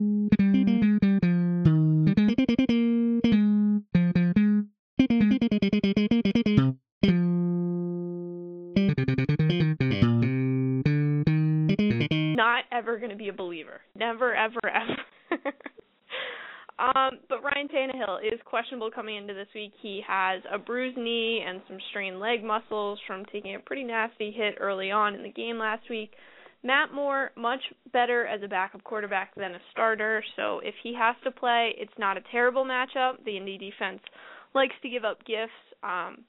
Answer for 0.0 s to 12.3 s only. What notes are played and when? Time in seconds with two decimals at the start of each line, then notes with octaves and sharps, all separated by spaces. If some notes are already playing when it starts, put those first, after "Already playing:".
Already playing: G#3
0.32 G#3
0.39 G3
0.54 C4
0.67 A#3
0.82 G#3
1.02 G3
1.23 F3
1.65 D#3
2.07 G3
2.17 G#3
2.28 A#3
2.38 C4
2.49 A#3
2.59 C4
2.69 A#3
3.24 A#3
3.32 G#3
3.95 F3
4.15 F3
4.36 G#3
4.99 C4
5.10 A#3
5.20 G#3
5.31 C4
5.41 A#3
5.51 G#3
5.62 G3
5.73 G#3
5.83 G3
5.97 G#3
6.11 A#3
6.25 G3
6.35 A#3
6.46 G#3
6.57 C3
7.03 G3
7.08 F3
8.76 G3
8.88 D3
8.98 C3
9.08 C3
9.18 C3
9.29 D3
9.39 D#3
9.49 F3
9.60 D#3
9.80 C3
9.90 G2
10.02 A#2
10.22 C3
10.85 D3
11.27 D#3
11.69 G3
11.79 G#3
11.90 A#2
12.00 D3
12.11 D#3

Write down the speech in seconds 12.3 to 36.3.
not ever going to be a believer. Never, ever, ever. um, but Ryan Tannehill is questionable coming into this week. He has a bruised knee and some strained leg muscles from taking a pretty nasty hit early on in the game last week. Matt Moore, much better as a backup quarterback than a starter, so if he has to play, it's not a terrible matchup. The Indy defense likes to give up gifts, um,